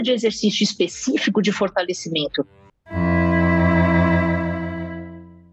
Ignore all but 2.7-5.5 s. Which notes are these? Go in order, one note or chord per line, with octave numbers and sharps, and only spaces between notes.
F2 E4